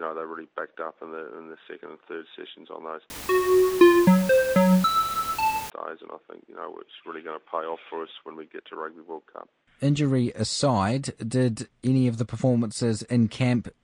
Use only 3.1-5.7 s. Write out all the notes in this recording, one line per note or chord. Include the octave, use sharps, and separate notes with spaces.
F#4
F4
F#3
C5
F#3
E6
A5